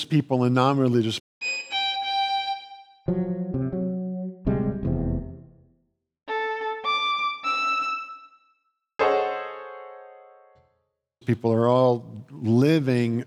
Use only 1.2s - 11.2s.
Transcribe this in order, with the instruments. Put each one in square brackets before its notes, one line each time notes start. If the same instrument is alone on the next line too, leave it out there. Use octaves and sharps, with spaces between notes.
[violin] D#7
G5
G5
[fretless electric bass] F3 F#3
C3
F#3
D1 C3 G3 G#3
F1 E2 C3
[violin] A4
D6
E6
[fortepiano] G#4 A4 C5 C#5 D#5 F#5